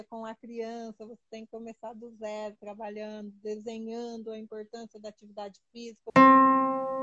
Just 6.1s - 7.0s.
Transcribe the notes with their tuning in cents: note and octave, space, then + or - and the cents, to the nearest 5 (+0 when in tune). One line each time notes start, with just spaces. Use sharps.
C4 +25